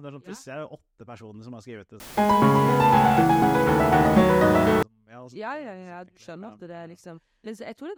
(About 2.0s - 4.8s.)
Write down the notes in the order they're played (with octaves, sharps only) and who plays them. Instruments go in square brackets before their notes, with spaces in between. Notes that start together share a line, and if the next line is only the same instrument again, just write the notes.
[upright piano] G#3 G#5
B5
C#3 C#6
B5
B3
A5
C#2 G#5
F#5
E3 F#5
G#5
C#3 F#5
B4
D#2 A4
E5
D#2 F#5
D#5
F#3 C#5
B4
G#2 D#5
E5
A3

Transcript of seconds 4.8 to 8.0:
Som, ja, Ja, ja, ja, du skjønner at det er liksom Men Jeg tror det